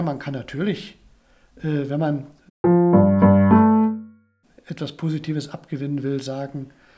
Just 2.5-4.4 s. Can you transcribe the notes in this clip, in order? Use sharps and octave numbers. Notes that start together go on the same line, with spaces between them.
F3
G2
G2
A3